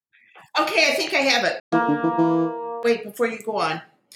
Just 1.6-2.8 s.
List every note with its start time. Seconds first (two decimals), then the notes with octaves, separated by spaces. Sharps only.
1.72 E3 A#3
1.88 D3
2.04 E3
2.18 E3